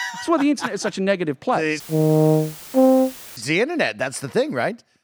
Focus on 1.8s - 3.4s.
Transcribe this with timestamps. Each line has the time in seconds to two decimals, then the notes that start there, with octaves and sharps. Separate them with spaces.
1.91 D#3
2.75 C4